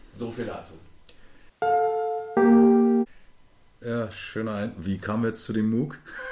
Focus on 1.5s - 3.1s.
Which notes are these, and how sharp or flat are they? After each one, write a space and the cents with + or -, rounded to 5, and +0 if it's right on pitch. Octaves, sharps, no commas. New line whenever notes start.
A4 +0 F5 +25
A#3 +0 G4 +0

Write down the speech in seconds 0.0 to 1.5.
so viel dazu.